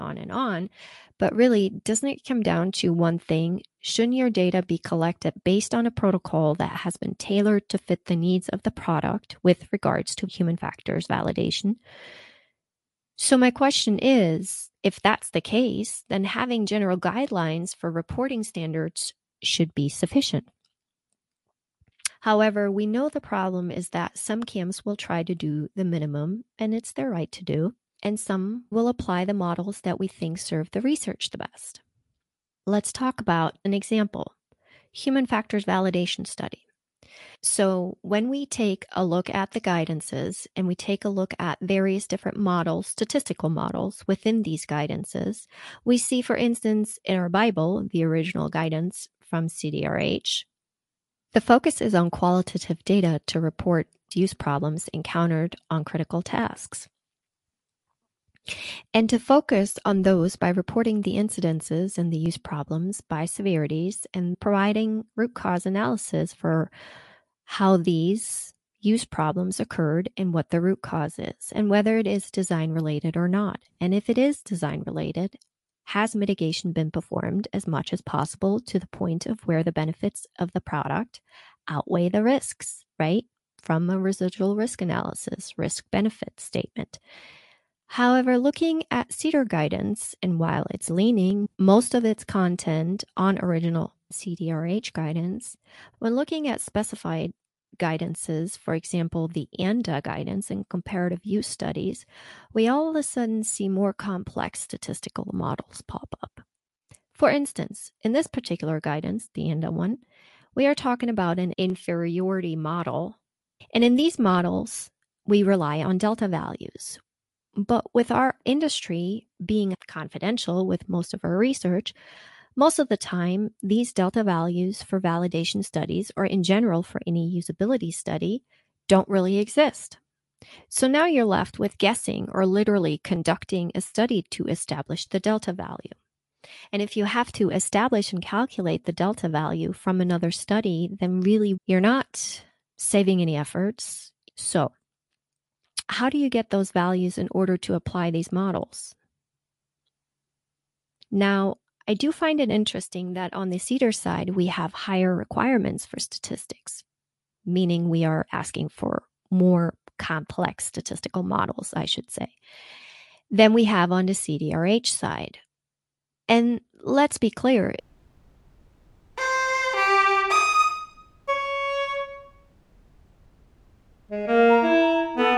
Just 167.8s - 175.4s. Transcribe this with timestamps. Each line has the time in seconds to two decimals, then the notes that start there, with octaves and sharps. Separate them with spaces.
169.18 C5
169.76 G4
170.31 D#6
171.29 C#5
174.11 G#3
174.28 A#3
174.50 A#5
174.63 E4
175.17 B3 A4